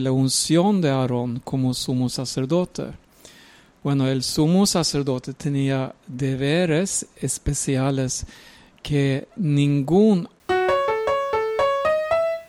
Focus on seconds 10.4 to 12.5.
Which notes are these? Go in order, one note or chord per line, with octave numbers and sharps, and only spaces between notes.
F#4
C#5
A4
C#5
A4
C#5
D#5
E5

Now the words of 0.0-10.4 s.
la unción de Aarón como sumo sacerdote? Bueno, el sumo sacerdote tenía deberes especiales que ningún